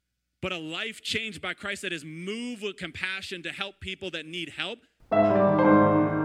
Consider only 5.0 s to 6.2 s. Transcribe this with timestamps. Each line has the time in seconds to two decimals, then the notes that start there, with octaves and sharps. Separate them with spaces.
5.11 G#2 E5
5.30 G3
5.35 D5
5.47 D#3
5.59 C5
5.64 G#2
5.82 D#3
6.00 D#3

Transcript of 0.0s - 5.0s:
But a life changed by Christ that is moved with compassion to help people that need help,